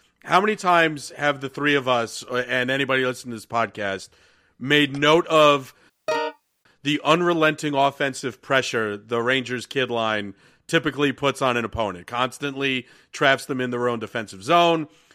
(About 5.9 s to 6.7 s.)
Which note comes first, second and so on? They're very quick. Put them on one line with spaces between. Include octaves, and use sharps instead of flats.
D#5 A#4 D4